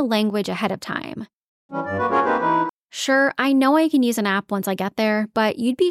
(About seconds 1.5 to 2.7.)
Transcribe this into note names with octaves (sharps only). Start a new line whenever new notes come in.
E3 G3 C#4
G2 D5
A#3 F#4 B4
C#4 F4 F#4 G#4 A#4 C#5
A#3 C4 D#4 G4 B4 C5
E3 D#4 E4 B4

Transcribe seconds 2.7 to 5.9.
Sure, I know I can use an app once I get there, but you'd be